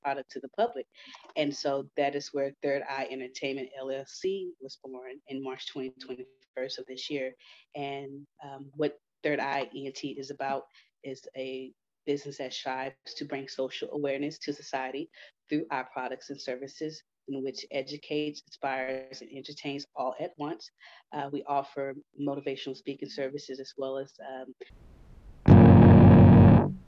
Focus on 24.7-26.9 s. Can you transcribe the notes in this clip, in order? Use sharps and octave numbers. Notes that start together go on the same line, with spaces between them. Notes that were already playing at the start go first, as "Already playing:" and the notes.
G1 F#2 A#2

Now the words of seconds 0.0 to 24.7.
product to the public, and so that is where Third Eye Entertainment LLC was born in March 2021 of this year. And um, what Third Eye ENT is about is a business that strives to bring social awareness to society through our products and services in which educates, inspires, and entertains all at once. Uh, we offer motivational speaking services as well as um,